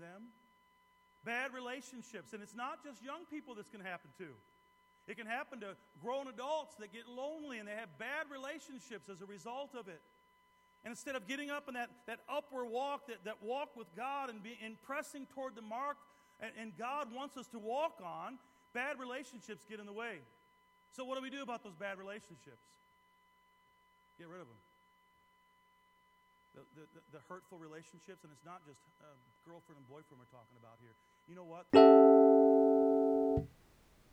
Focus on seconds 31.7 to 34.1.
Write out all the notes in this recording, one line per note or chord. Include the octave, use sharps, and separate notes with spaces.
C#4 G4 A4 E5 F#5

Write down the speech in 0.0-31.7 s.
them. Bad relationships. And it's not just young people this can happen to. It can happen to grown adults that get lonely and they have bad relationships as a result of it. And instead of getting up in that, that upward walk, that, that walk with God and, be, and pressing toward the mark and, and God wants us to walk on, bad relationships get in the way. So, what do we do about those bad relationships? Get rid of them. The, the, the, hurtful relationships, and it's not just uh, girlfriend and boyfriend we're talking about here. You know what?